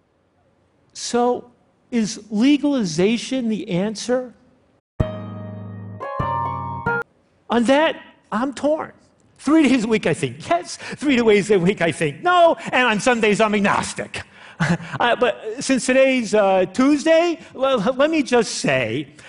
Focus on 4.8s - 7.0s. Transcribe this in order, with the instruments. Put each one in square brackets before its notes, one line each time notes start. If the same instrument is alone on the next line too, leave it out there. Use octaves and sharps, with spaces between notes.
[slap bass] G#2 F#3 A#3 [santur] D#5
[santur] C5 C#5 G#5
[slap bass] F#2 C3 [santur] D5 A#5
[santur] C#6
[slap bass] C3 F#3 G3 [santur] A#4 G#5